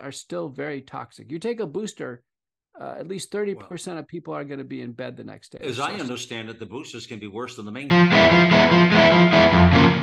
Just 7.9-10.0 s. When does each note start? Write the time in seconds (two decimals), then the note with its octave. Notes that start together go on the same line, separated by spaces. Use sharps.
7.91 F3
8.12 G#3 B3 E4
8.31 F3
8.51 G#3 B3 E4
8.71 F3
8.92 G#3 B3 E4
9.12 F3
9.33 G#3 B3 E4
9.53 F2
9.73 C#3 F3 A#3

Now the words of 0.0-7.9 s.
are still very toxic. You take a booster, uh, at least 30% well, of people are going to be in bed the next day. As I understand it, the boosters can be worse than the main